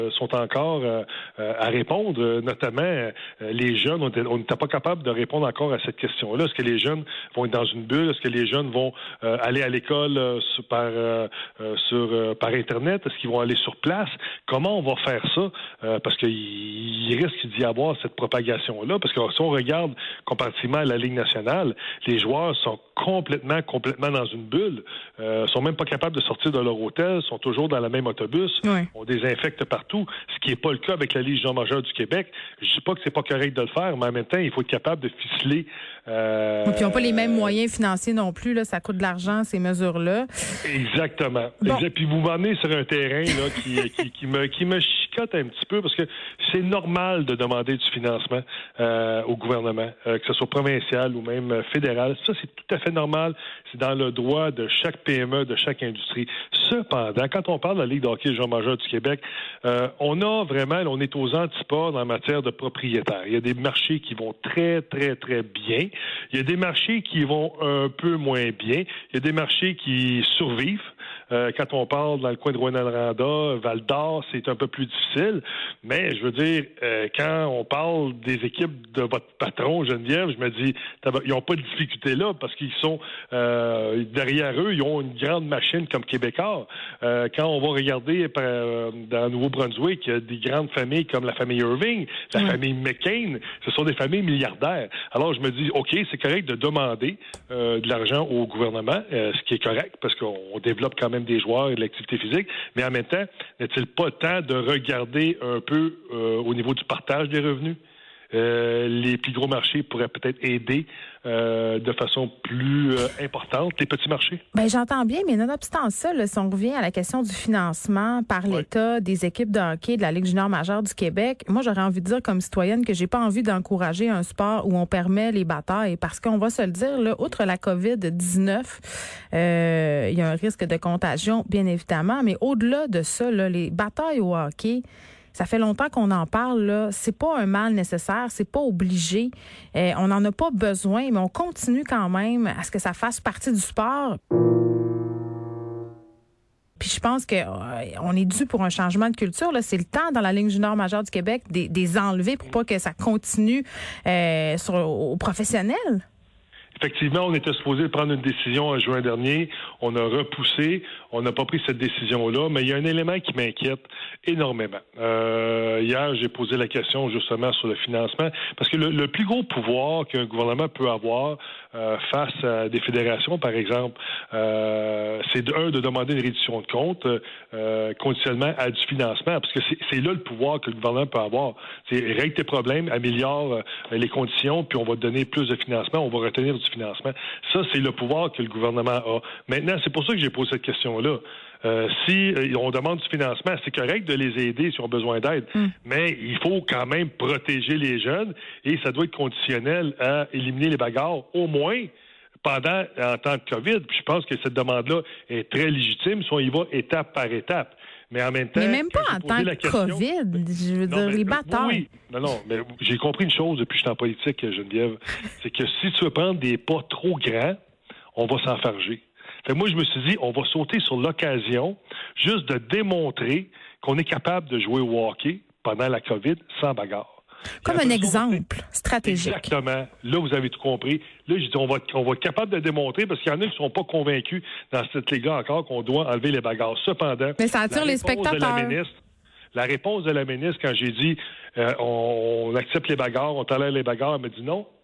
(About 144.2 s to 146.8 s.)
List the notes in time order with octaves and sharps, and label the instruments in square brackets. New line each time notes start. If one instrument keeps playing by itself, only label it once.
[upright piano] A#2 E3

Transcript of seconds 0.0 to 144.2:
sont encore à répondre, notamment les jeunes, on n'était pas capable de répondre encore à cette question-là. Est-ce que les jeunes vont être dans une bulle? Est-ce que les jeunes vont euh, aller à l'école euh, par euh, sur par internet? Est-ce qu'ils vont aller sur place? Comment on va faire ça? Parce qu'il risque d'y avoir cette propagation-là. Parce que si on regarde comparativement à la Ligue nationale, les joueurs sont complètement, complètement dans une bulle. Euh, sont même pas capables de sortir de leur hôtel, sont toujours dans le même autobus. On désinfecte partout, ce qui n'est pas le cas avec la Légion majeure du Québec. Je dis pas que c'est pas correct de le faire, mais en même temps, il faut être capable de ficeler. Euh, puis ils n'ont pas les mêmes moyens financiers non plus. Là, ça coûte de l'argent ces mesures-là. Exactement. Puis vous m'emmenez sur un terrain là, qui, qui, qui, me qui me chicote un petit peu parce que c'est normal de demander du financement euh, au gouvernement, euh, que ce soit provincial ou même fédéral. Ça, c'est tout à fait normal. C'est dans le droit de chaque PME, de chaque industrie. Cependant, quand on parle de la Ligue de hockey jean majeur du Québec, euh, on a vraiment, on est aux antipodes en matière de propriétaires. Il y a des marchés qui vont très, très, très bien. Il y a des marchés qui vont un peu moins bien. Il y a des marchés qui survivent. Euh, quand on parle dans le coin de Rouen-Randa, Val-d'Or, c'est un peu plus difficile. Mais je veux dire, euh, quand on parle des équipes de votre patron, Geneviève, je me dis, ils n'ont pas de difficulté là parce qu'ils sont euh, derrière eux, ils ont une grande machine comme Québécois. quand on va regarder dans Nouveau-Brunswick, il y a des grandes familles comme la famille Irving, la famille McCain, ce sont des familles milliardaires. Alors je me dis, OK, c'est correct de demander de l'argent au gouvernement, ce qui est correct parce qu'on développe quand même des joueurs et de l'activité physique, mais en même temps, n'est-il pas temps de regarder un peu euh, au niveau du partage des revenus? Euh, les plus gros marchés pourraient peut-être aider euh, de façon plus euh, importante les petits marchés? Ben j'entends bien, mais nonobstant ça, là, si on revient à la question du financement par l'État des équipes de hockey de la Ligue junior majeure du Québec, moi j'aurais envie de dire comme citoyenne que j'ai pas envie d'encourager un sport où on permet les batailles parce qu'on va se le dire, là, outre la COVID 19, il y a un risque de contagion bien évidemment, mais au-delà de ça, là, les batailles au hockey Ça fait longtemps qu'on en parle. Là, c'est pas un mal nécessaire, c'est pas obligé. Euh, on n'en a pas besoin, mais on continue quand même à ce que ça fasse partie du sport.